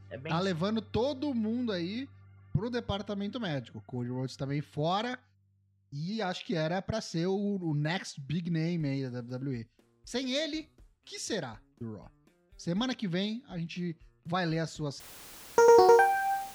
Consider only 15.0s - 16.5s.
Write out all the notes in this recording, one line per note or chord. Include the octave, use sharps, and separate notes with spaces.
A#4
A#4
F#4
A#4
G5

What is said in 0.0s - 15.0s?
É tá levando todo mundo aí pro departamento médico. Cody Rhodes também fora e acho que era para ser o, o, next big name aí da WWE. Sem ele, que será do Raw? Semana que vem a gente vai ler as suas